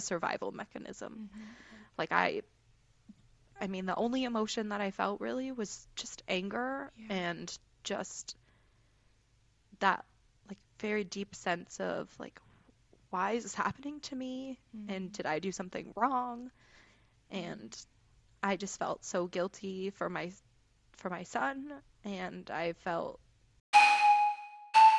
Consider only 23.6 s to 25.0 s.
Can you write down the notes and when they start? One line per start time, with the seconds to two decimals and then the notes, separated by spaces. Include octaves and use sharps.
23.74 G#5
24.75 A5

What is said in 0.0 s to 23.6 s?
survival mechanism. Mm-hmm. Like I I mean the only emotion that I felt really was just anger yeah. and just that like very deep sense of like why is this happening to me? Mm-hmm. And did I do something wrong? And I just felt so guilty for my for my son and I felt